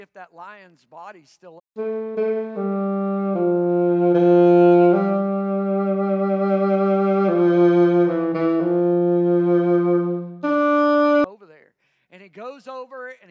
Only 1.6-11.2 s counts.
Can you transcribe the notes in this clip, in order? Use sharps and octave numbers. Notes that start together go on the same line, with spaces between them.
A3
A3
G3
F3
F3
G3
F3
E3
E3
F3
D4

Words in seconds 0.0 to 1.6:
if that lion's body's still